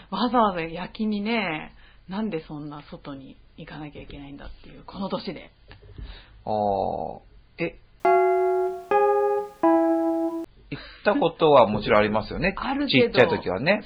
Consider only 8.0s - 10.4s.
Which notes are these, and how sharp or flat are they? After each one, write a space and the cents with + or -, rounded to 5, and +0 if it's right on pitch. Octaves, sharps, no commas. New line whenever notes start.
F#4 +0 F5 -20 G#5 +0
G#4 -30 C5 +40 G#5 +0
E4 +0 G#5 -25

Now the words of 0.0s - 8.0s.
わざわざ夜勤にね、なんでそんな外に行かなきゃいけないんだっていう、この年で。ああ、え、